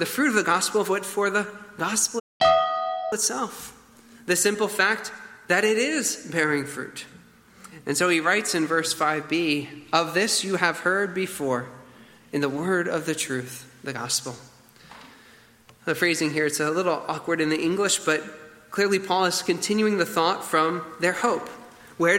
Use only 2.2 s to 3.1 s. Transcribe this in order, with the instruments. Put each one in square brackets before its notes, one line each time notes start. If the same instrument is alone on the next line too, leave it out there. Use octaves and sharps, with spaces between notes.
[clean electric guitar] E5 [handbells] F#5 D#6